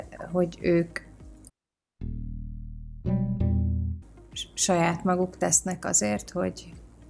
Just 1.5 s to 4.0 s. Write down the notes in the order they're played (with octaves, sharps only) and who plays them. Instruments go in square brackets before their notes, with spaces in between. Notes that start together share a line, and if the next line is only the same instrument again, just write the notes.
[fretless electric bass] D#1
D#1 B2 F#3 G3
E2 A#2 G3